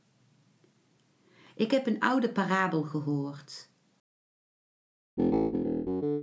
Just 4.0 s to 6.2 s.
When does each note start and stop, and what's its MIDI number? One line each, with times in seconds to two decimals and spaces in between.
5.17 5.30 29
5.31 5.47 33
5.52 5.64 29
5.64 5.81 28
5.86 6.00 42
6.02 6.16 50